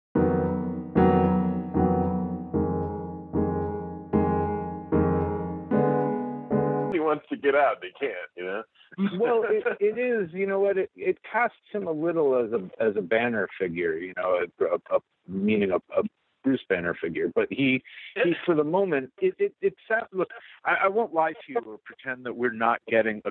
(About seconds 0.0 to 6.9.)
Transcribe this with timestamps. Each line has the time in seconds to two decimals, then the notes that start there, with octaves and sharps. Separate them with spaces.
0.15 F2 D#3 F#3 B3
0.95 F2 D#3 F#3 B3
1.74 F2 D#3 F#3 B3
2.54 F2 D#3 G#3
3.33 F2 D#3 G#3
4.13 F2 D#3 G#3
4.92 F2 D#3 G#3
5.71 D3 G#3 B3
6.50 D3 G#3 B3